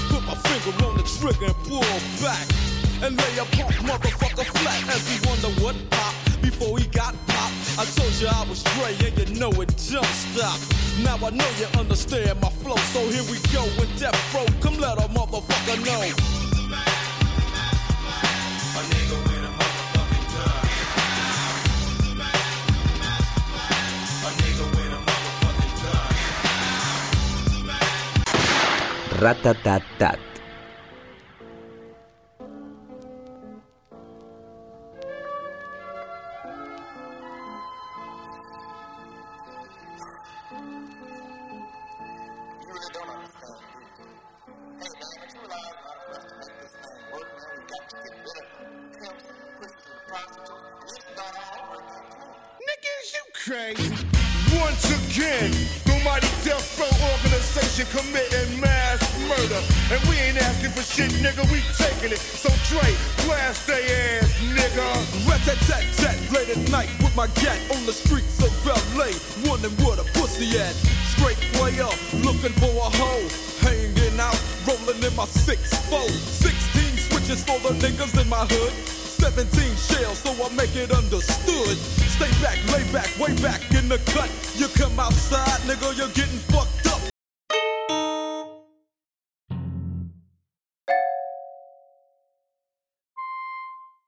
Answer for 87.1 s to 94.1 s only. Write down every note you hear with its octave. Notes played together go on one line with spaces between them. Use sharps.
A4 D#5
D#4
F2 C3 E3 F#3
C#5 F5 F#5 A6
C6